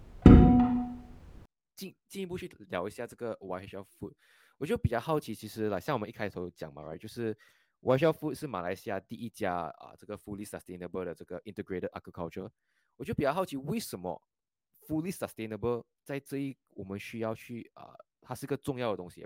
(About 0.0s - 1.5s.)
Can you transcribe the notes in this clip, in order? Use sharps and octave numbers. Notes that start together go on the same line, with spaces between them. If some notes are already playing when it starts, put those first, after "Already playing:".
B3